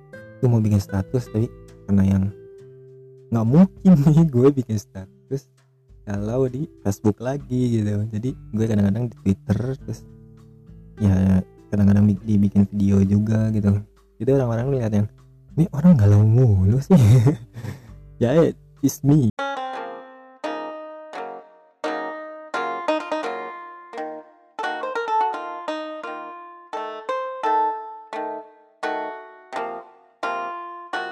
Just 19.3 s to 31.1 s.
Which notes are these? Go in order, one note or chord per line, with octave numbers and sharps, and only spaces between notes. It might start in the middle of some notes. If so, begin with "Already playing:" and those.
C#4
C4
C#3 F3 A#3
C#3 F3 A#3 D#4
C#3 F#3 A#3
C#3 F#3 A#3 D#4
C#3 F#3 A#3 F4
D#4
F4
D#4
C#3 F#3 A#3 F4
D#3 A#3
A4
D#3 A#3 F#4
C5
A#4
A4
F#4
D#3 A#3 F4
D#4
D#3 A#3 F4
D#3 A3 A4
C5
D#3 A3 A4
D#3 A3
D#3 A3 F#4
C3 F3 A#3
C3 F3 A#3 F4
C3 F3 A#3 F#4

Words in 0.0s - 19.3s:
gue mau bikin status tapi karena yang nggak mungkin nih gue bikin status kalau di Facebook lagi gitu. Jadi gue kadang-kadang di Twitter terus ya kadang-kadang dibikin video juga gitu. Jadi orang-orang lihat yang ini orang galau mulu sih. Ya it's me